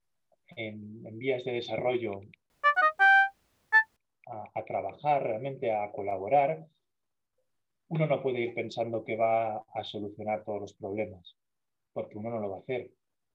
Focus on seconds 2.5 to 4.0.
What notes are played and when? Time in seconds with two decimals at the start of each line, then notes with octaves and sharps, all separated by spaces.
2.64 D5
2.77 F#5
2.82 D#5
3.00 G5
3.73 A5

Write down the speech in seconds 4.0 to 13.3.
a, a, trabajar, realmente a colaborar, uno no puede ir pensando que va a solucionar todos los problemas, porque uno no lo va a hacer.